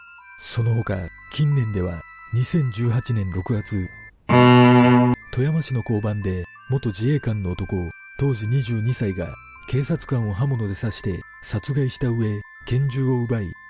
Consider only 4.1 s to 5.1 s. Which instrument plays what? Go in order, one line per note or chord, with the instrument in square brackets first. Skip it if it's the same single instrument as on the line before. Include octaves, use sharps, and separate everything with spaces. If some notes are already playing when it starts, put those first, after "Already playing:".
[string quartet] B2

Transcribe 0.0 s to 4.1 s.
その他、近年では 2018年6月、